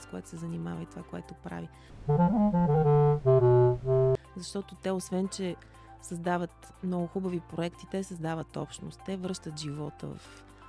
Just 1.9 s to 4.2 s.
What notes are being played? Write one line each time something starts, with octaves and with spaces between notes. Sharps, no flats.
D3
F3
G3
B3
G#3
F3
D3
D#3
D3
C3
B2
C3